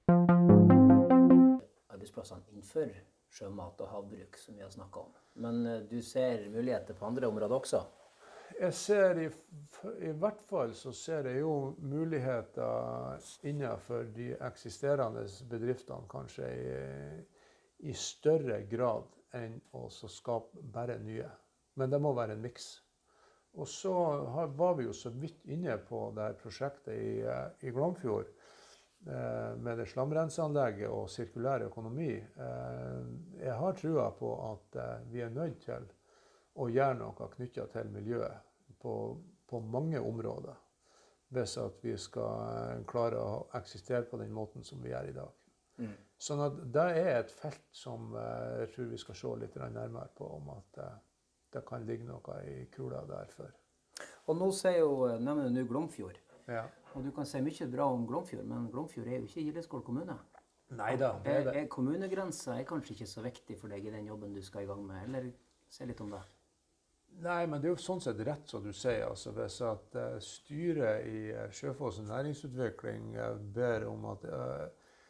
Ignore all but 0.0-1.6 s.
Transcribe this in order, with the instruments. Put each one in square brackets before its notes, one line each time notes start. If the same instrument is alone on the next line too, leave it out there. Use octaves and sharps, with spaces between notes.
[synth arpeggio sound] F3
F3
G#2
C4
F3
C4
C4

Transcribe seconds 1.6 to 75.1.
arbeidsplassene innenfor sjømat og havbruk, som vi har snakka om. Men eh, du ser muligheter på andre områder også? Jeg ser i, i, hvert fall så ser jeg jo muligheter innenfor de eksisterende bedriftene, kanskje i, i større grad enn å skape bare nye. Men det må være en miks. Og så var vi jo så vidt inne på det prosjektet i, eh, i Glomfjord eh, med det slamrenseanlegget og sirkulær økonomi. Eh, jeg har trua på at vi er nødt til å gjøre noe knytta til miljøet på, på, mange områder. Hvis at vi skal klare å eksistere på den måten som vi gjør i dag. Mm. Sånn at det er et felt som jeg tror vi skal se litt nærmere på. om at det kan ligge noe i kula der før. Og nå sier jo, nevner du Glomfjord. Ja. Og du kan si mye bra om Glomfjord, men Glomfjord er jo ikke Gildeskål kommune. Nei da, det er, det. Kommunegrensa er kanskje ikke så viktig for deg i den jobben du skal i gang med, eller se litt om det? Nei, men det er jo sånn sett rett som du sier. altså Hvis at uh, styret i Sjøfossen Sjøfoss næringsutvikling uh, ber om at uh,